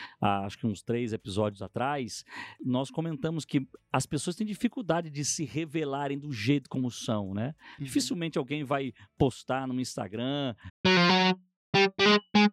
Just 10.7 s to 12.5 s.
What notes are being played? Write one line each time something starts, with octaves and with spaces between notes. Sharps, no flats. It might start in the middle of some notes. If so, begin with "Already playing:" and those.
F#3
F3
F#3
G3
G3
G#3
G#3